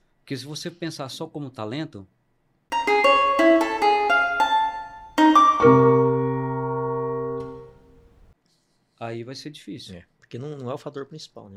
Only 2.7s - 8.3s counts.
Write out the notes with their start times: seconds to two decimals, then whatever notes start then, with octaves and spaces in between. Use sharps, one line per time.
2.72 A#5
2.87 G#4
3.04 C#5
3.39 E4
3.61 A4
3.82 G#4
4.10 F5
4.40 A5
5.18 D#4
5.35 D6
5.60 C3 A#4 C#6